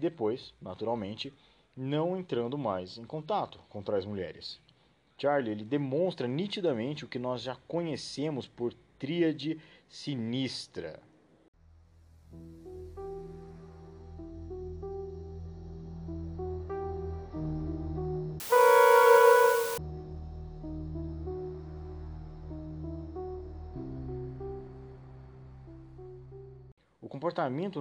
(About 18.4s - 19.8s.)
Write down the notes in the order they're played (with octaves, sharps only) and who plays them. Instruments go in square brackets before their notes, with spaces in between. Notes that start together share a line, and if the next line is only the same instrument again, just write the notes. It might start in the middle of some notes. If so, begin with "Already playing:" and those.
[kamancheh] A#4 C#5 [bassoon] B4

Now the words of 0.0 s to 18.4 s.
depois, naturalmente, não entrando mais em contato com tais mulheres. Charlie ele demonstra nitidamente o que nós já conhecemos por tríade sinistra.